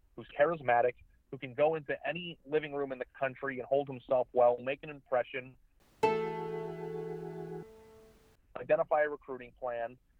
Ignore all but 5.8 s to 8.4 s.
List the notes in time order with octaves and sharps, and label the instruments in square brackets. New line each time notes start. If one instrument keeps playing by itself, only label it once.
[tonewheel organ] E3 F#4 G#4 [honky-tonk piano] A3 [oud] A4